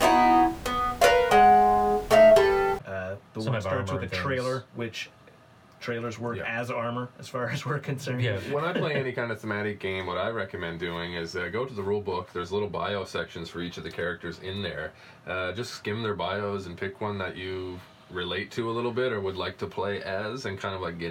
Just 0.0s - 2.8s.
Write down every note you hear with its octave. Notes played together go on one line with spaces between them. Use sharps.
B3 D#4 E4 F#4
B3
A#4 B4 D5 F5
G#3 F#5
A3 D#4 E5 F5
G3 A4 B4